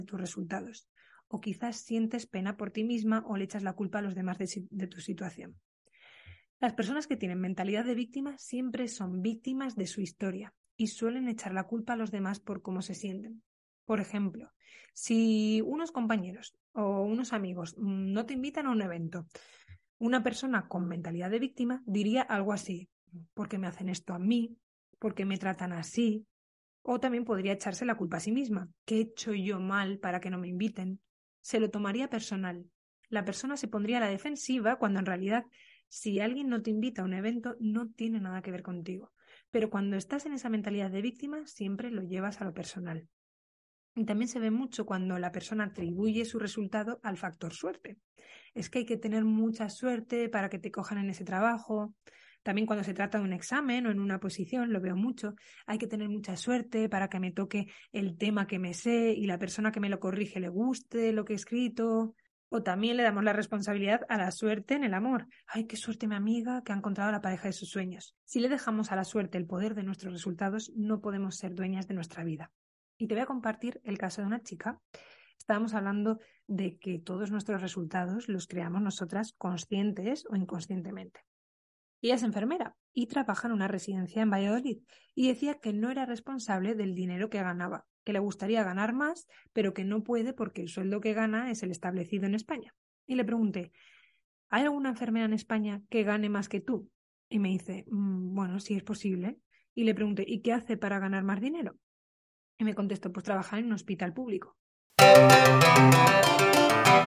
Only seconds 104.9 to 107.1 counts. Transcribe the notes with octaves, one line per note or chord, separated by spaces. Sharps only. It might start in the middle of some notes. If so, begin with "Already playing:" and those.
G3 C4
C3
G3 C4
C3
E3 B3
C3
E3 B3
G3
D4 F4
G3
D4 F4
A2
E3 G3 B3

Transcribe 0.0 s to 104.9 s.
tus resultados, o quizás sientes pena por ti misma o le echas la culpa a los demás de, tu situación. Las personas que tienen mentalidad de víctima siempre son víctimas de su historia y suelen echar la culpa a los demás por cómo se sienten. Por ejemplo, si unos compañeros o unos amigos no te invitan a un evento, una persona con mentalidad de víctima diría algo así, ¿por qué me hacen esto a mí? ¿Por qué me tratan así? O también podría echarse la culpa a sí misma. ¿Qué he hecho yo mal para que no me inviten? Se lo tomaría personal. La persona se pondría a la defensiva cuando en realidad si alguien no te invita a un evento no tiene nada que ver contigo. Pero cuando estás en esa mentalidad de víctima siempre lo llevas a lo personal. Y también se ve mucho cuando la persona atribuye su resultado al factor suerte. Es que hay que tener mucha suerte para que te cojan en ese trabajo, también cuando se trata de un examen o en una posición, lo veo mucho, hay que tener mucha suerte para que me toque el tema que me sé y la persona que me lo corrige le guste lo que he escrito. O también le damos la responsabilidad a la suerte en el amor. Ay, qué suerte mi amiga que ha encontrado la pareja de sus sueños. Si le dejamos a la suerte el poder de nuestros resultados, no podemos ser dueñas de nuestra vida. Y te voy a compartir el caso de una chica. Estábamos hablando de que todos nuestros resultados los creamos nosotras conscientes o inconscientemente. Ella es enfermera y trabaja en una residencia en Valladolid y decía que no era responsable del dinero que ganaba, que le gustaría ganar más, pero que no puede porque el sueldo que gana es el establecido en España. Y le pregunté, ¿hay alguna enfermera en España que gane más que tú? Y me dice, mm, bueno, sí es posible. Y le pregunté, ¿y qué hace para ganar más dinero? Y me contestó, pues trabajar en un hospital público.